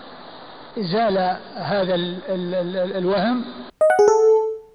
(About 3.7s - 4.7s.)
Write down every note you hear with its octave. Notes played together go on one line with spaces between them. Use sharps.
D#5
F#5
G#4
A4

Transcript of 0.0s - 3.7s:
زال هذا ال ال ال الوهم